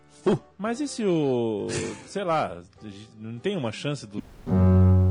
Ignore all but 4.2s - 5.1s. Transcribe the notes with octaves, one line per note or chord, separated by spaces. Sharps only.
F#2